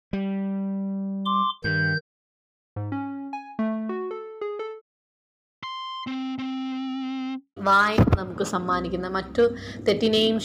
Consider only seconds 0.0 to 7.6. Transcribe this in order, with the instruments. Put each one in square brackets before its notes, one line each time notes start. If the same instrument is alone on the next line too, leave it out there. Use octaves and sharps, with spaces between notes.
[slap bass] G3
[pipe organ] C6 D6
[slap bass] G2 [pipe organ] D#3 G6
[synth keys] G#2
C#4
G#5
A3
F#4
A4
G#4
A4
[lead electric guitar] C6
C4
C4